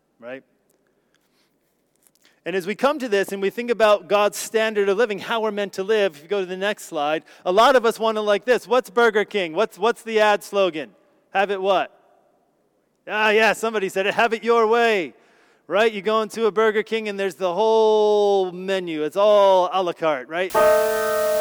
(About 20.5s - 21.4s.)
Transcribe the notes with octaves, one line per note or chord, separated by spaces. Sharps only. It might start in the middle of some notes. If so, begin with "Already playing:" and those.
A3 D#5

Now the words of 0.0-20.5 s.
right? And as we come to this and we think about God's standard of living, how we're meant to live, if you go to the next slide, a lot of us want to like this. What's Burger King? What's, what's the ad slogan? Have it what? Ah, yeah, somebody said it. Have it your way, right? You go into a Burger King and there's the whole menu. It's all a la carte, right?